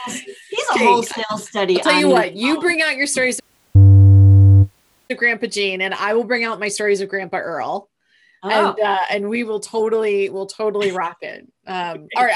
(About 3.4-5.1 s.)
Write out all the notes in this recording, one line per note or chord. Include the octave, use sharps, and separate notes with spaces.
G2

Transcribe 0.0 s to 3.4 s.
he's a whole sales study. I'll tell you what, you bring out your stories